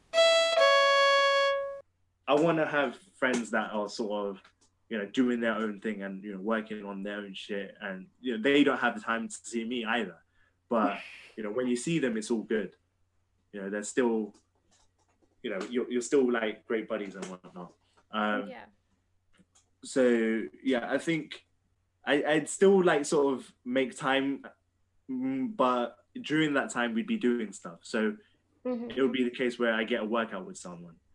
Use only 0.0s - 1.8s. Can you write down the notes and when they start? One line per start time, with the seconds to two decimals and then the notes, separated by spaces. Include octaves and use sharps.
0.15 E5
0.59 C#5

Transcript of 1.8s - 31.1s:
i want to have friends that are sort of you know doing their own thing and you know working on their own shit and you know they don't have the time to see me either but you know when you see them it's all good you know they're still you know you're, you're still like great buddies and whatnot um yeah. so yeah i think I, i'd still like sort of make time mm, but during that time we'd be doing stuff so Mhm. it would be the case where i get a workout with someone